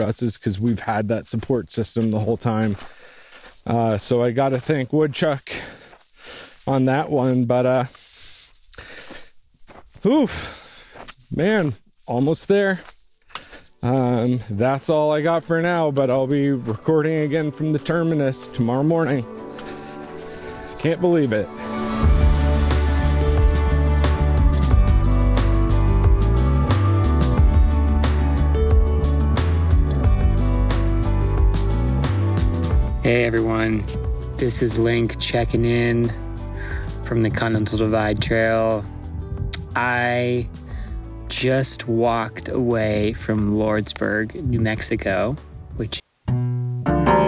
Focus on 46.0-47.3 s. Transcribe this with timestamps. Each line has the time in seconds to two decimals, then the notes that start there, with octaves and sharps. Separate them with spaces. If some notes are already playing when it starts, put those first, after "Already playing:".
46.28 B2
46.86 C#2 D3 E3 F3
47.06 D2 G3 A#5